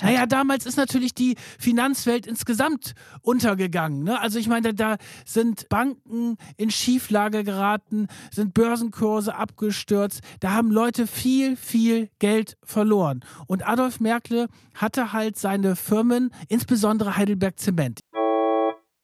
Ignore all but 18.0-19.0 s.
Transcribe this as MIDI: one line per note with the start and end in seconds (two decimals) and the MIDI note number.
18.15 18.69 64
18.15 18.69 69
18.15 18.69 73
18.15 18.69 76
18.15 18.69 79
18.15 18.69 85